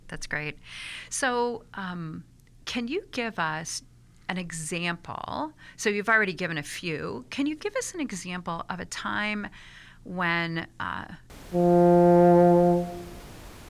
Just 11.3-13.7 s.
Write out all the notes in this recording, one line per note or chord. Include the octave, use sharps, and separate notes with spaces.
F3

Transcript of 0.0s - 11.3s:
That's great. So, um, can you give us an example? So you've already given a few. Can you give us an example of a time when uh,